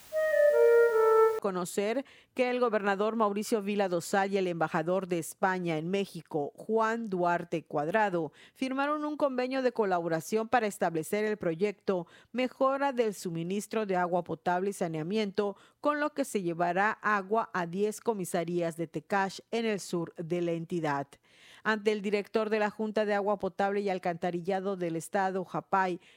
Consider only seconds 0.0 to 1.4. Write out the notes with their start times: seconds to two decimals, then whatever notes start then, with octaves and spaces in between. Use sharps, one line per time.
0.13 D#5
0.32 D5
0.52 A#4
0.90 A4